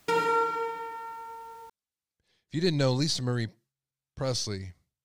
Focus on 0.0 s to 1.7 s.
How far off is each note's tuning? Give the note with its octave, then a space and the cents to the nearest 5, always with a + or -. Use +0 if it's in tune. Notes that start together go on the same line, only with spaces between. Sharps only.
A#4 -35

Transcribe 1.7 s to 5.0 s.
If you didn't know, Lisa Marie Presley,